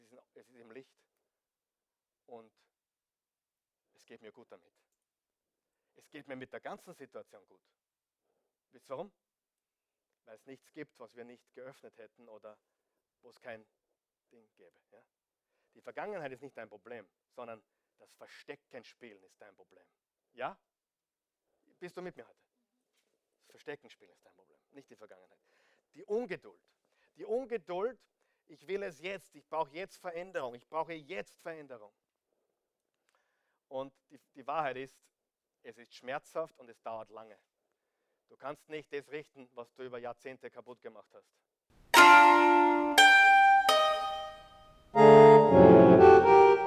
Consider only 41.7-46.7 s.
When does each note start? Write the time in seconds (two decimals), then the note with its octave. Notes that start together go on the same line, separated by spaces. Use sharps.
41.94 D4 F4 A5 A#5
42.98 G5
43.69 D#5
44.96 D3 A3 G#4 F5 A#5
45.49 F2 A2 C3 F#3 C#4
45.97 F#4 G4 A4
46.24 G4 A#4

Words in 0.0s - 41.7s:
ist, es ist im Licht und es geht mir gut damit. Es geht mir mit der ganzen Situation gut. Wisst ihr warum? Weil es nichts gibt, was wir nicht geöffnet hätten oder wo es kein Ding gäbe. Ja? Die Vergangenheit ist nicht dein Problem, sondern das Verstecken spielen ist dein Problem. Ja? Bist du mit mir heute? Das Verstecken spielen ist dein Problem, nicht die Vergangenheit. Die Ungeduld. Die Ungeduld, ich will es jetzt, ich brauche jetzt Veränderung, ich brauche jetzt Veränderung. Und die, die Wahrheit ist, es ist schmerzhaft und es dauert lange. Du kannst nicht das richten, was du über Jahrzehnte kaputt gemacht hast.